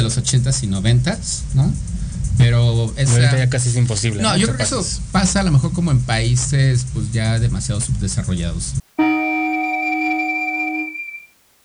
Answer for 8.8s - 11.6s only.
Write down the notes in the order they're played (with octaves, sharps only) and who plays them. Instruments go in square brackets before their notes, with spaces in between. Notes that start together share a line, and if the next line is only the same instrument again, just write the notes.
[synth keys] D#4 [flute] F#5 [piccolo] D7